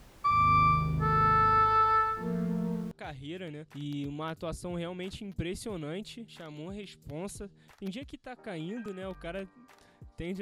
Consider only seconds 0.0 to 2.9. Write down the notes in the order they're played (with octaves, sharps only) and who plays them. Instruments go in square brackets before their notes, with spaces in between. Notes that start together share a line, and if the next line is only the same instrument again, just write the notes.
[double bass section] G#1 D#2 C3 [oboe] D6
[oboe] A4
[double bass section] F3 A3 A#3